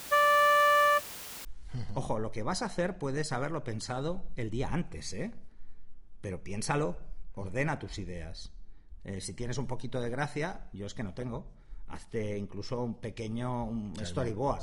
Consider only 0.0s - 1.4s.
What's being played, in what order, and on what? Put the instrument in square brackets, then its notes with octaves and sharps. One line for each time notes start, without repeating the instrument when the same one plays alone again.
[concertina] D5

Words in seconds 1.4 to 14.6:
Ojo, lo que vas a hacer puedes haberlo pensado el día antes, ¿eh? Pero piénsalo, ordena tus ideas. Eh, si tienes un poquito de gracia, yo es que no tengo, hazte incluso un pequeño un Sí, storyboard.